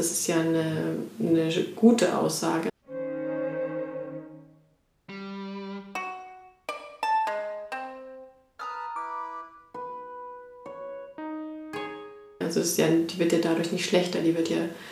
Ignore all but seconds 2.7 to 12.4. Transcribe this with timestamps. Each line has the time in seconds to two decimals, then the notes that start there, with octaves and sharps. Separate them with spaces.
2.88 D#3 C#4 C5
5.09 G3
5.95 F#4
6.69 D5
7.03 A5
7.27 G#3
7.72 C4
8.59 B4 A5 A#5 D#6 F6
8.96 E4 B4 D6
9.74 B4
10.66 C#5
11.18 D#4
11.73 G#4 C#5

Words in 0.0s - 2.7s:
Das ist ja eine, eine gute Aussage.